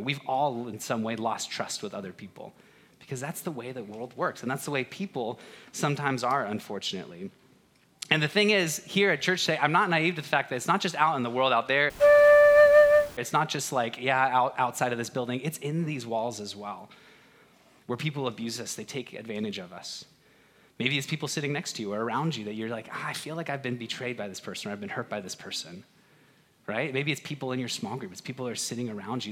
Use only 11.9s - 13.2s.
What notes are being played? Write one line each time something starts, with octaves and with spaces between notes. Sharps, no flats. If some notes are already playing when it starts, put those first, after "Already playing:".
D5